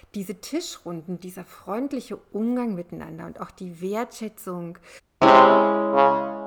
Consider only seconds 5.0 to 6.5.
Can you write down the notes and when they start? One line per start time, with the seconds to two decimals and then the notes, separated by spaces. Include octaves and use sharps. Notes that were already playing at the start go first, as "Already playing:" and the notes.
5.22 C3 G#3 C#4 E4
5.94 C#3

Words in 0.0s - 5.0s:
diese Tischrunden, dieser freundliche Umgang miteinander und auch die Wertschätzung